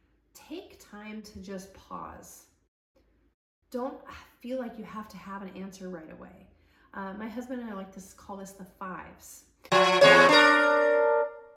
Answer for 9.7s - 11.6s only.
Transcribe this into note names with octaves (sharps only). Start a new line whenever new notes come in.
F3
E2 G#3 C#5
D4 A#4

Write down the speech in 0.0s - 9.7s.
take time to just pause. Don't feel like you have to have an answer right away. Uh, my husband and I like to call this the fives.